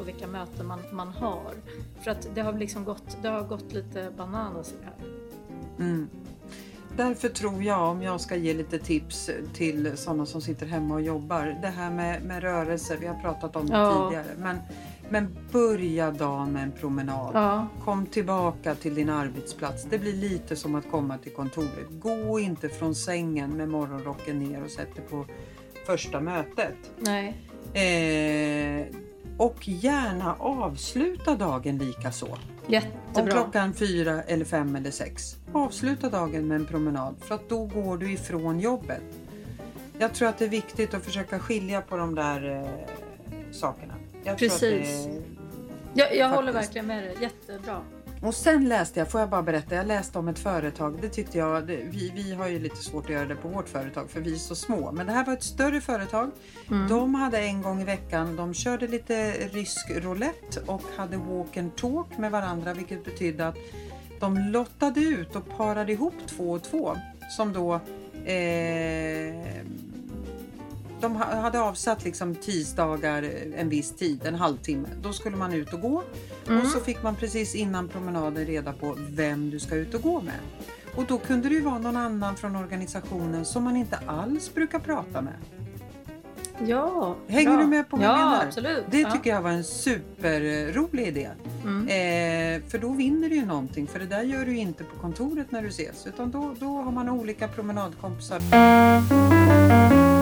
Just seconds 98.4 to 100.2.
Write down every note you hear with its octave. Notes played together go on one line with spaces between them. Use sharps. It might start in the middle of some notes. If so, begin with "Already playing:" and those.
Already playing: F2
A#3
G2
G2 C#4
E4
E4
D4
A#3
F2 C#4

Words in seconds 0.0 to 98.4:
vilka möten man, man har. För att det har liksom gått, det har gått lite bananas i det här. Mm. Därför tror jag, om jag ska ge lite tips till sådana som sitter hemma och jobbar, det här med, med rörelse, vi har pratat om det ja. tidigare, men men börja dagen med en promenad. Ja. Kom tillbaka till din arbetsplats. Det blir lite som att komma till kontoret. Gå inte från sängen med morgonrocken ner och sätt dig på första mötet. Nej. Eh, och gärna avsluta dagen lika så. Jättebra. Om klockan fyra eller fem eller sex. Avsluta dagen med en promenad för att då går du ifrån jobbet. Jag tror att det är viktigt att försöka skilja på de där eh, sakerna. Jag Precis. Det, jag, jag håller verkligen med dig. Jättebra. Och sen läste jag, får jag bara berätta, jag läste om ett företag. Det tyckte jag, det, vi, vi har ju lite svårt att göra det på vårt företag för vi är så små. Men det här var ett större företag. Mm. De hade en gång i veckan, de körde lite rysk roulette och hade walk and talk med varandra vilket betydde att de lottade ut och parade ihop två och två som då eh, de hade avsatt liksom tisdagar en viss tid, en halvtimme. Då skulle man ut och gå mm. och så fick man precis innan promenaden reda på vem du ska ut och gå med. Och då kunde det ju vara någon annan från organisationen som man inte alls brukar prata med. Ja, Hänger bra. du med på vad ja, jag menar? Absolut. Det ja. tycker jag var en superrolig idé. Mm. Eh, för då vinner du ju någonting. För det där gör du inte på kontoret när du ses. Utan då, då har man olika promenadkompisar